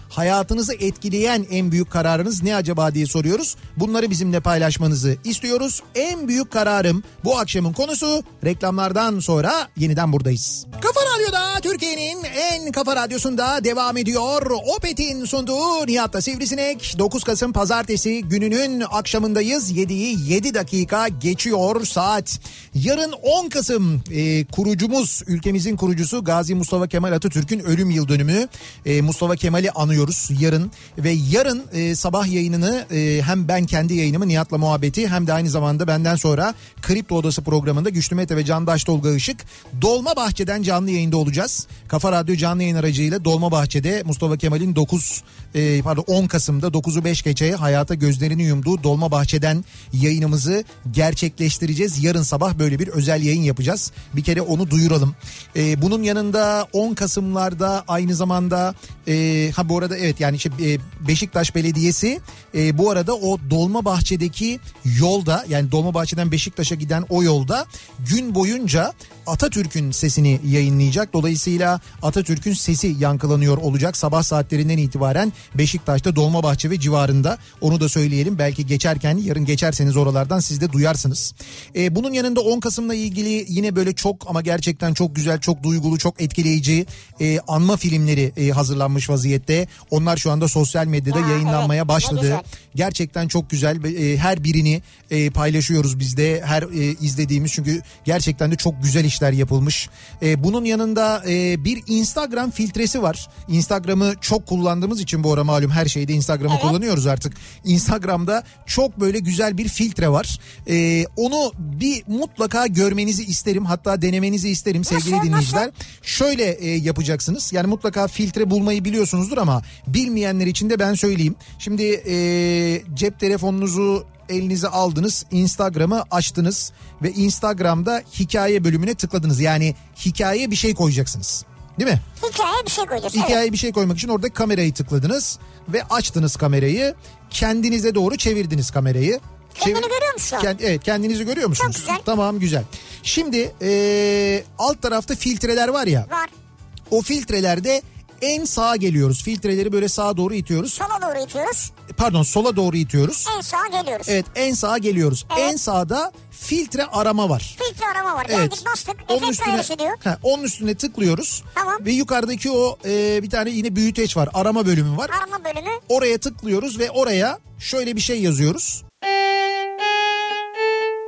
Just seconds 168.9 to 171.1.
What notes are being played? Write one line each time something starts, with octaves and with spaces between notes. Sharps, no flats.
G4
G#4
A4